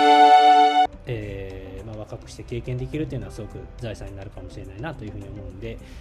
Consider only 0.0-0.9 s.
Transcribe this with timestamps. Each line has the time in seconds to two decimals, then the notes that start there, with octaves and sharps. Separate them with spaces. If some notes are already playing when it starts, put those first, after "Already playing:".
Already playing: D4 A4 F#5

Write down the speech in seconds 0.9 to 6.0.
えーまあ、若くして経験できるというのはすごく財産になるかもしれないなというふうに思うんで、